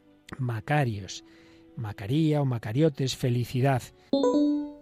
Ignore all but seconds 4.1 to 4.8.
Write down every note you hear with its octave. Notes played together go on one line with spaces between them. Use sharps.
C#4
B4
D4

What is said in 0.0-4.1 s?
macarios, macaría o macariotes, felicidad.